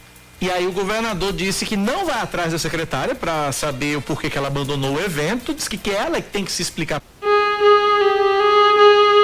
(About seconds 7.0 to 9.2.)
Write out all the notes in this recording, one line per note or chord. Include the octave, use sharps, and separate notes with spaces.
G#4
G#4
G4
G#4
G#4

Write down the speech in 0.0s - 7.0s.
E aí o governador disse que não vai atrás da secretária para saber o porquê que ela abandonou o evento, disse que, que ela é que tem que se explicar